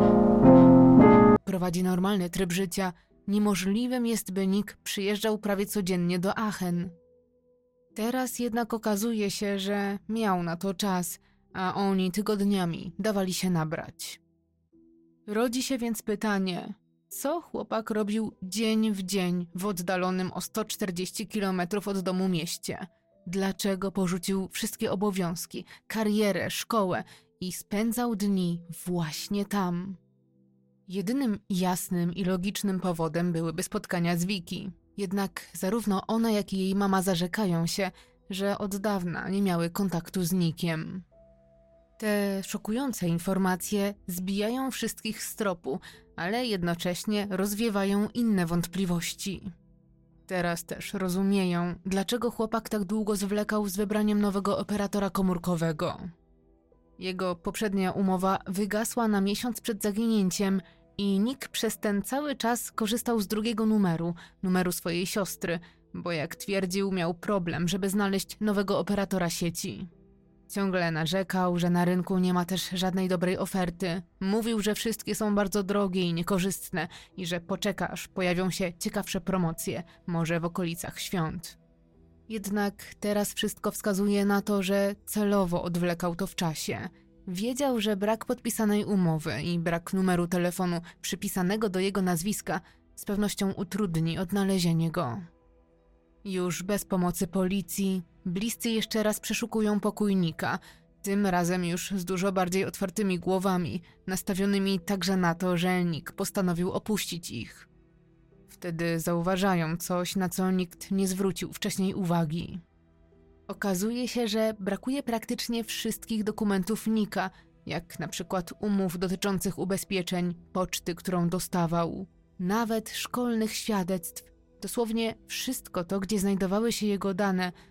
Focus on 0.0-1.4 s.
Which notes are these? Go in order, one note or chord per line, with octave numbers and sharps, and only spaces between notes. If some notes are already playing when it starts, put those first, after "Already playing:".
Already playing: A#1 A#2 G#3
C3 F3 C4
A#2 G#3 D4 G#4